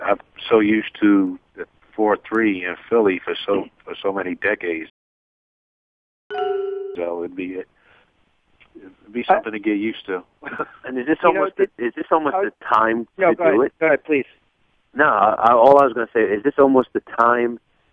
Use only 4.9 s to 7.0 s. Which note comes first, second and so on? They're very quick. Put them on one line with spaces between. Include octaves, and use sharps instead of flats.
G#4 F#5 G4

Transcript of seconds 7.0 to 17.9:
So it'd be it'd be something to get used to. and is this almost know, the, is this almost the time no, to go do ahead, it? Go ahead, please. No, I, all I was going to say is this almost the time